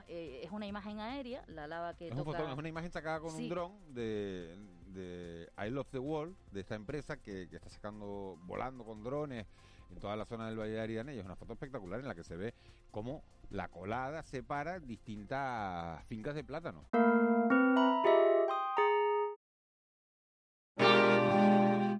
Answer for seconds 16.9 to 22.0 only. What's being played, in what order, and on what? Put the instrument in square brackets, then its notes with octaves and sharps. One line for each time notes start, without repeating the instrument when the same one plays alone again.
[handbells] A3 A#3 A#4 F5
C4 B4
E5 A#5 B5
F4 G4 G#4 D#5 E5
G5 C6 D#6
G#4 A#5
[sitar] B2 F4 G4 [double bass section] G#3 [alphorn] D4 [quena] A#4
[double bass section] G#3 [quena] G5